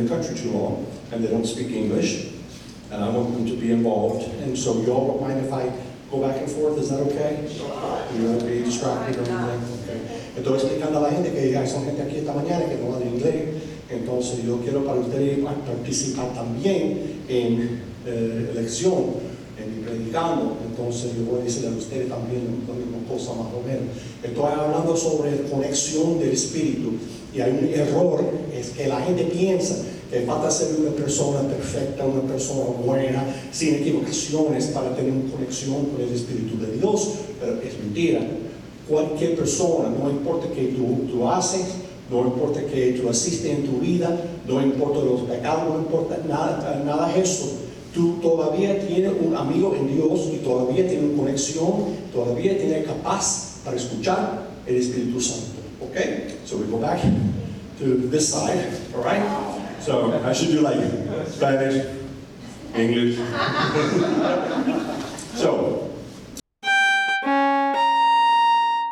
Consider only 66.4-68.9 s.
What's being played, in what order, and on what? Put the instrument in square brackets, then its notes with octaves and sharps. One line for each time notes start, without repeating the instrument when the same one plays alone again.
[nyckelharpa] G5
C#4
A#5